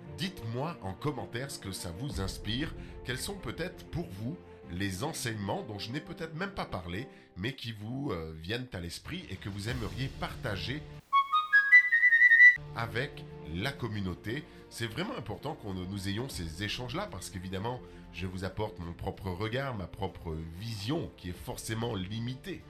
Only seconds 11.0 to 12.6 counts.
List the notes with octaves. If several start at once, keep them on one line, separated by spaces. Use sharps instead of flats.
C#6
D#6
G#6
B6
A#6
B6
A#6
B6
A#6
B6